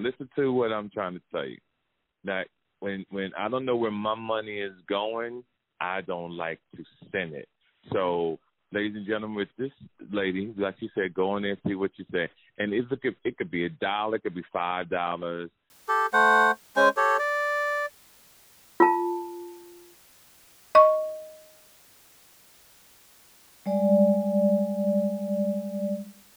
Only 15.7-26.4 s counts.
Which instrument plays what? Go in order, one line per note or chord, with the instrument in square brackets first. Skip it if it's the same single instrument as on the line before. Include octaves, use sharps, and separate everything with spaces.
[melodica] G4 A4
A3 C5 F#5
G#3 C#4 C5 G#5
G4 A4 C#5
D5
[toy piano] F4 A5
[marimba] D#5 C#6
[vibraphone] G3 G#3 D5